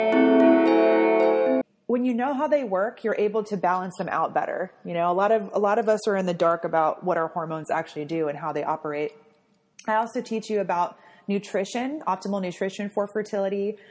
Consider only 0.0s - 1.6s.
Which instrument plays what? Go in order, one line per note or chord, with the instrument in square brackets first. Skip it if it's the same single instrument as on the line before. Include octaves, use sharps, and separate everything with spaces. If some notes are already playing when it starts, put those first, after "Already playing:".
Already playing: [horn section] F#3 A3
[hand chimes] C4 E4 G#4
[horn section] F#3 A3 [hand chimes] E4
[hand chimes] C5 E5 G#5
E4
C5 E5 G#5
C4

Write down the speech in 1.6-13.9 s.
when you know how they work, you're able to balance them out better. You know, a lot of a lot of us are in the dark about what our hormones actually do and how they operate. I also teach you about nutrition, optimal nutrition for fertility.